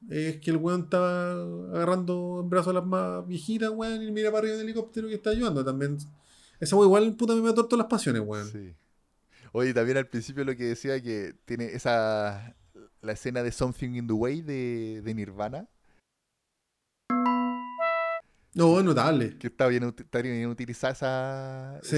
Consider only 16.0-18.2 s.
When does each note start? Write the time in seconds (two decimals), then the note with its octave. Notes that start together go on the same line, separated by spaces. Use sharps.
17.10 B3
17.26 B5
17.79 E5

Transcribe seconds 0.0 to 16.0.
es que el weón estaba agarrando en brazos a las más viejitas, weón, y mira para arriba un helicóptero y está ayudando también. Esa weón igual, puta, me mató todas las pasiones, weón. Sí. Oye, también al principio lo que decía que tiene esa la escena de Something in the Way de, de Nirvana,